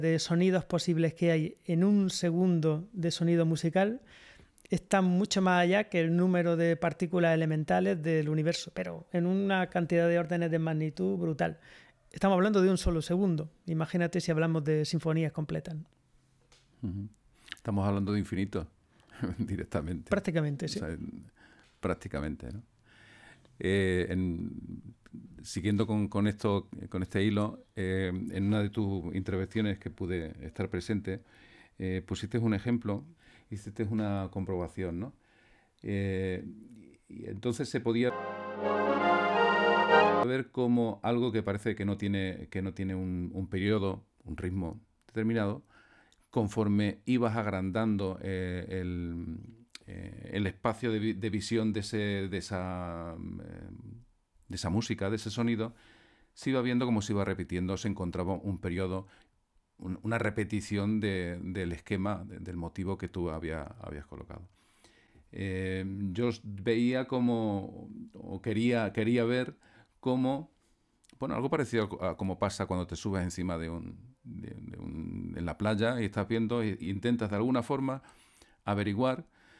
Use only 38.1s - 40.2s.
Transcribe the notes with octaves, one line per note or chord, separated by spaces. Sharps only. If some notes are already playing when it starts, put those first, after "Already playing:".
Already playing: G2 F3 G#3 C4 C5
C#5
C5
C#4 C#5
F4 F5
G#5
A#4 A#5
G5
G#5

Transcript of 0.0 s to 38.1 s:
de sonidos posibles que hay en un segundo de sonido musical está mucho más allá que el número de partículas elementales del universo, pero en una cantidad de órdenes de magnitud brutal. Estamos hablando de un solo segundo. Imagínate si hablamos de sinfonías completas. Estamos hablando de infinito directamente. Prácticamente, sí. prácticamente, ¿no? Eh, siguiendo con, esto, con este hilo, eh, en una de tus intervenciones que pude estar presente, eh, pusiste un ejemplo, hiciste una comprobación, ¿no? y entonces se podía